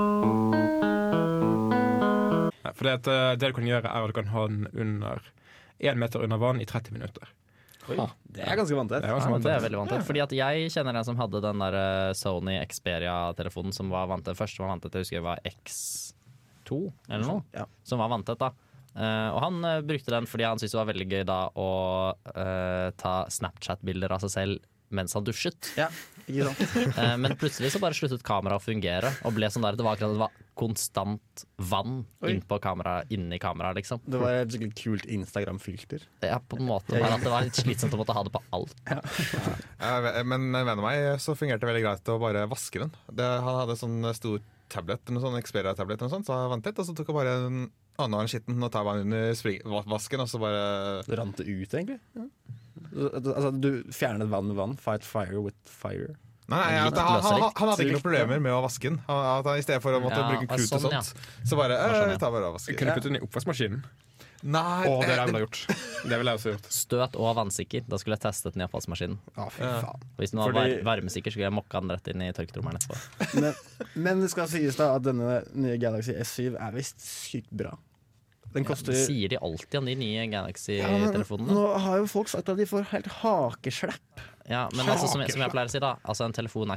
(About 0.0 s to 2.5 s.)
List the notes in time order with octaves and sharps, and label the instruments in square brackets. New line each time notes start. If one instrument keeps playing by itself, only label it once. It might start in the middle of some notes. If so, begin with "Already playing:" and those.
Already playing: [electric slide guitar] G#3
A2
D#4
G#3
E3
A2
B3
G#3
E3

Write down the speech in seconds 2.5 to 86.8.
Nei, For det, det du kan gjøre, er at du kan ha den under én meter under vann i 30 minutter. siden. Det er ganske vanntett. Det er Ja, det er veldig vanntett. Fordi at jeg kjenner en som hadde den der eh, Sony Xperia-telefonen som var vanntett. Første var vanntett, jeg husker det var X2 eller noe. Ja. Som var vanntett, da. Eh, og han eh, brukte den fordi han syntes det var veldig gøy da å uh, ta Snapchat-bilder av seg selv mens han dusjet. Ja, ikke sant? Eh, men plutselig så bare sluttet kameraet å fungere. Og ble sånn der, Det var akkurat det var konstant vann innpå kamera, inni kameraet, liksom. Det var et skikkelig kult Instagram-filter. Ja, på en måte bare at det var litt slitsomt å måtte ha det på alt. Ja, men en venn av meg så fungerte det veldig greit å bare vaske den. Det, han hadde sånn stor tablet, noe sånn Xperia-tablet, sånt, så han vant litt, og så tok han bare en annen skitten og tar bare under spring, vasken, og så bare Det rant det ut, egentlig. Ja. Altså, du fjernet vann med vann. Fight fire with fire. Nei, nei at han, han, han hadde ikke noen problemer med å vaske den. Han, at han, I stedet for å måtte Ja, bruke klut og sånt, ja. så bare eh, sånn, vi ja. tar bare og vaske Du kunne puttet den i oppvaskmaskinen. Nei, Å, det eh, ville jeg gjort. Det ville jeg også gjort. Støt og vannsikker. Da skulle jeg testet den i oppvaskmaskinen. Faen. Hvis den var Fordi- var varmesikker, skulle jeg mokka den rett inn i tørketrommelen etterpå. Men, men det skal sies da at denne nye Galaxy S7 er visst sykt bra. Den koster Det sier de alltid om de nye Galaxy-telefonene. Nå har jo folk sagt at de får helt hakeslepp. Ja, men altså, som, jeg, som jeg pleier å si, da Altså en telefon er